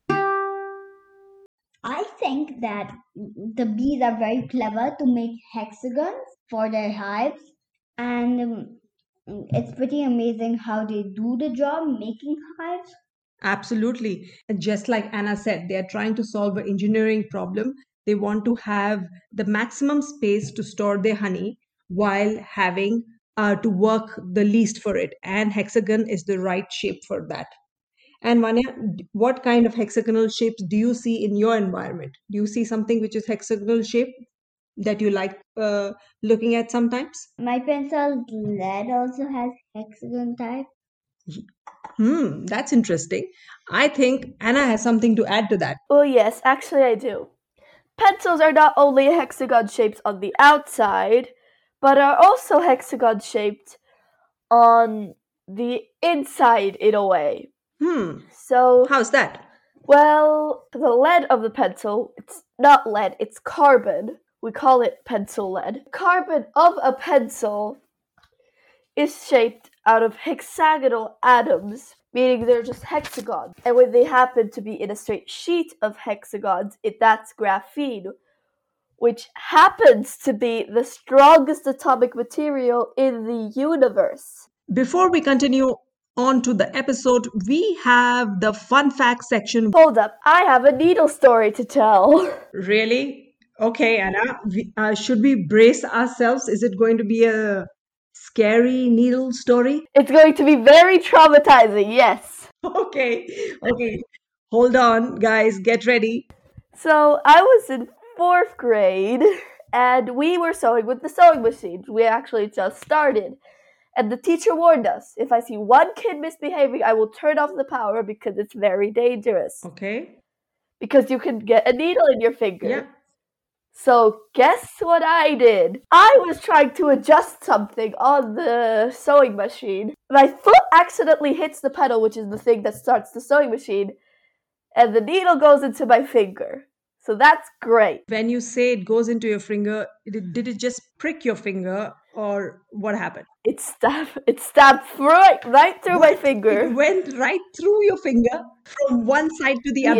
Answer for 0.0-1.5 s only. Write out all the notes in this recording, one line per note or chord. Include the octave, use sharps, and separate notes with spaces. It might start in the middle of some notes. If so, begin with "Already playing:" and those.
G4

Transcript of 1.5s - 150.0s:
I think that the bees are very clever to make hexagons for their hives, and um, it's pretty amazing how they do the job making hives. Absolutely. And just like Anna said, they are trying to solve an engineering problem. They want to have the maximum space to store their honey while having uh, to work the least for it. And hexagon is the right shape for that. And Vanya, what kind of hexagonal shapes do you see in your environment? Do you see something which is hexagonal shape that you like uh, looking at sometimes? My pencil lead also has hexagon type. Hmm, that's interesting. I think Anna has something to add to that. Oh, yes, actually, I do. Pencils are not only hexagon shaped on the outside, but are also hexagon shaped on the inside in a way. Hmm, So, how's that? well, the lead of the pencil, it's not lead, it's carbon. We call it pencil lead. Carbon of a pencil is shaped out of hexagonal atoms, meaning they're just hexagons. And when they happen to be in a straight sheet of hexagons, it, that's graphene, which happens to be the strongest atomic material in the universe. Before we continue on to the episode, we have the fun fact section. Hold up, I have a needle story to tell. Really? Okay, Anna, we, uh, should we brace ourselves? Is it going to be a scary needle story? It's going to be very traumatizing, yes. Okay, okay. Hold on, guys, get ready. So I was in fourth grade and we were sewing with the sewing machine. We actually just started. And the teacher warned us if I see one kid misbehaving, I will turn off the power because it's very dangerous. Okay, Because you can get a needle in your finger. yeah. So guess what I did? I was trying to adjust something on the sewing machine. My foot accidentally hits the pedal, which is the thing that starts the sewing machine, and the needle goes into my finger. So that's great. When you say it goes into your finger, did, did it just prick your finger or what happened? It stabbed it stabbed right right through my finger. It went right through your finger from one side to the other?